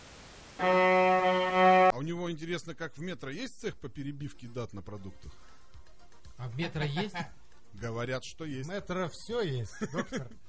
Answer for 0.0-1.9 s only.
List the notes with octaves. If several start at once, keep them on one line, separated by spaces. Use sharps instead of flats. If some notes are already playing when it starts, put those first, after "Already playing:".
F#3
F#3
F#3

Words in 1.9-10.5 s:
А у него интересно, как в метро есть цех по перебивке дат на продуктах? А в метро есть? Говорят, что есть. Метро все есть, доктор.